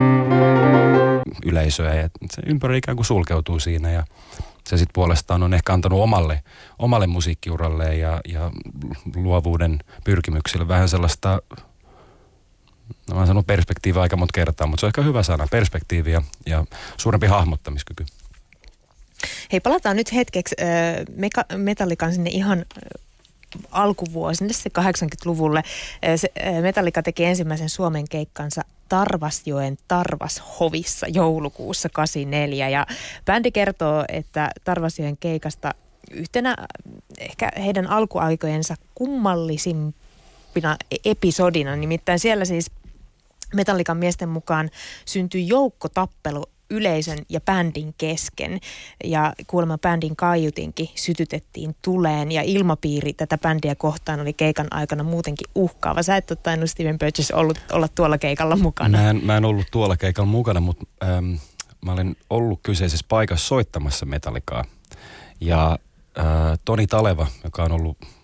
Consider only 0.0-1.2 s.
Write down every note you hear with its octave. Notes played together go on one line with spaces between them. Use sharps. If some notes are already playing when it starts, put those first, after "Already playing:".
Already playing: C3 D4 G4
C3 C4 F4
C4 F4
A#4
D4 G4
F4 A#4
G4 C5